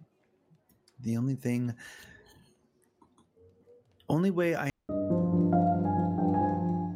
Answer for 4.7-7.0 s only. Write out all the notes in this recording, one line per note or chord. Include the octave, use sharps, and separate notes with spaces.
G2 D#5
F3
G2
F3 F5
G2
G#5
F3
G2 G5
G#5
F3